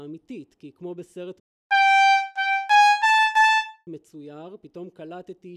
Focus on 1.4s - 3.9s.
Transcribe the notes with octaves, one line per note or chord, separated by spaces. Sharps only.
G5
G5
G#5
A5
A5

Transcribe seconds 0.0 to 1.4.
האמיתית, כי כמו בסרט